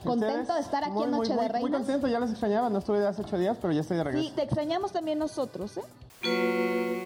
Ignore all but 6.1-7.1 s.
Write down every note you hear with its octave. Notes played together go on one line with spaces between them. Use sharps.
F#3 A#3 F4 B4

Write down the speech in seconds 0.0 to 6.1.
¿Y ¿Contento de estar aquí Muy, en Noche muy, de Reinas? Muy contento, ya les extrañaba. No estuve de hace ocho días, pero ya estoy de Sí, regreso. te extrañamos también nosotros, ¿eh?